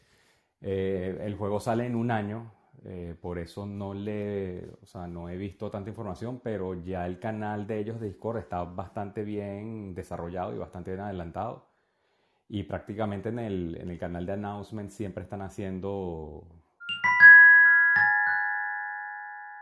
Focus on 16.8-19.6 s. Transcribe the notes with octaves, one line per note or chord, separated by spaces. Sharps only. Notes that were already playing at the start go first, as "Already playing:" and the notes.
Already playing: F6
F7
B5 B6
G#6
B5
F6
G#5 A6
F#6